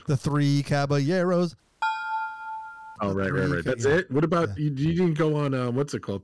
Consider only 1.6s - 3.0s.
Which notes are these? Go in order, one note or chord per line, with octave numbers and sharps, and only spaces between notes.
A5 F6